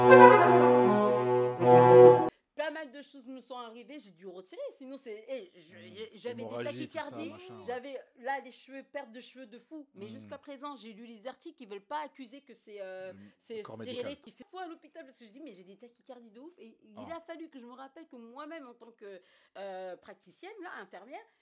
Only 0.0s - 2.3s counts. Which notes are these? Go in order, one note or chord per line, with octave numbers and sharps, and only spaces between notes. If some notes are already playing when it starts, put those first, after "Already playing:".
Already playing: B2
C5
B4
G#4
B2 F4
D4
G#3
B2
B2 F3
E3
F3
E3